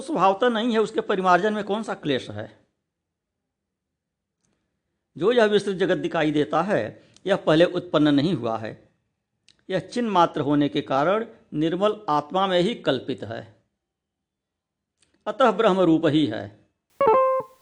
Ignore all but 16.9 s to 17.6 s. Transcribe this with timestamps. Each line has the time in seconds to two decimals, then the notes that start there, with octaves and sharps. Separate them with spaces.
17.01 C#5
17.07 A4
17.14 C5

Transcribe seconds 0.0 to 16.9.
स्वभावता नहीं है, उसके परिमार्जन में कौन सा क्लेश है? जो यह विस्तृत जगत दिखाई देता है, यह पहले उत्पन्न नहीं हुआ है। यह चिन्ह मात्र होने के कारण निर्मल आत्मा में ही कल्पित है। अतः ब्रह्म रूप ही है।